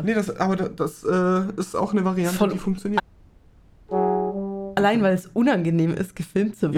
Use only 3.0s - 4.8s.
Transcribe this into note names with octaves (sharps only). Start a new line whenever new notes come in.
F#3 E4 G#4
G3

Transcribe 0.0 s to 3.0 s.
Nee, das, aber das, äh, ist auch eine Variante, Von, die funktioniert.